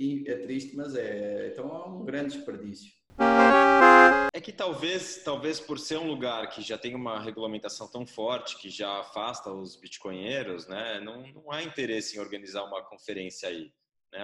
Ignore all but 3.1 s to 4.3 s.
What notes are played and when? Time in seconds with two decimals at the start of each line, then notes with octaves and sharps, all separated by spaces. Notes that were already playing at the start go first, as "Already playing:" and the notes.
3.19 A#3 C#4 G4
3.38 C5
3.49 C#4 G4 C#5
3.80 C4 F4 G#4 C5
4.10 C#4 G#4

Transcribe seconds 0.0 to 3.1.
é triste, mas é. Então é um grande desperdício.